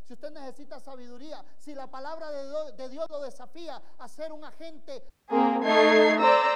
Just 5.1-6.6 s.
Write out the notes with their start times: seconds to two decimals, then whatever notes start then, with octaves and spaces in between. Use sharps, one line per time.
5.30 A#3 C4 G#4 A#4
5.65 A3 D#4 A4 G#6 C7
6.19 C5 D5 A#5 E6